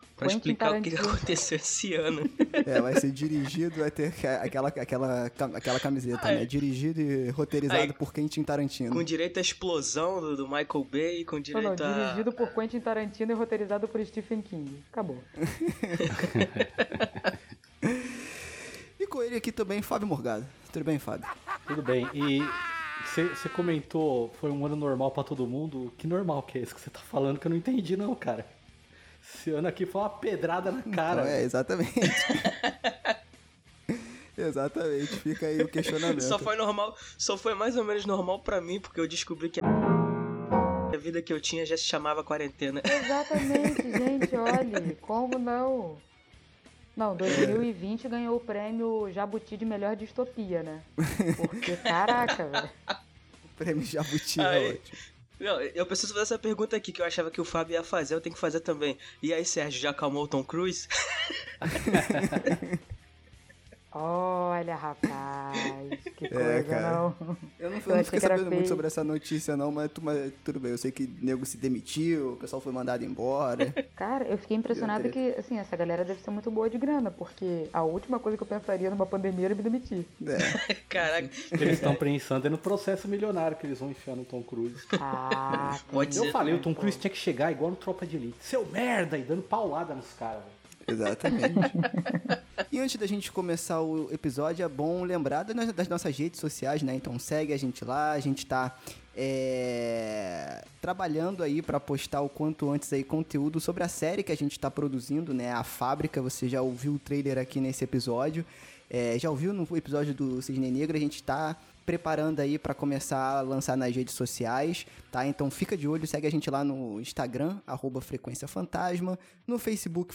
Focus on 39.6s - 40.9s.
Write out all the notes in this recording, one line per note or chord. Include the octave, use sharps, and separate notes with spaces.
D2 G#2 D#3 F#3
A#2 E3 F3 G3 G#3 A#3
E1 F#2 C4 F#5 A#5 C#6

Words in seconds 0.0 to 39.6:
pra Quentin explicar o que Tarantino. aconteceu esse ano. É, vai ser dirigido, vai ter aquela, aquela, aquela camiseta, Ah, é. né? Dirigido e roteirizado Aí, por Quentin Tarantino. com direito à explosão do, do Michael Bay, com Não, direito não, a. dirigido por Quentin Tarantino e roteirizado por Stephen King. Acabou. E com ele aqui também, Fábio Morgado. Tudo bem, Fábio? Tudo bem. E você comentou, foi um ano normal pra todo mundo. Que normal que é esse que você tá falando que eu não entendi não, cara. Esse ano aqui foi uma pedrada na cara. é, exatamente. exatamente, fica aí o questionamento. Só foi normal, só foi mais ou menos normal pra mim, porque eu descobri que